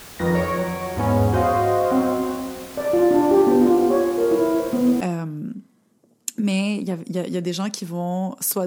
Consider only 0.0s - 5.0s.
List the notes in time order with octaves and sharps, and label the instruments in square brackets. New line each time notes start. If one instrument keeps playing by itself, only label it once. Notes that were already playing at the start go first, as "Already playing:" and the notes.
[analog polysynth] F2 D#3 B4 A#6
C#5 D7
F#3
E2 G#2 B3 C#4
F#4 C5 D#5 F5
F#3 C4
[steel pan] D5
F4
D4
G4
B3
F4
C#5
A#4
E4
C5
B3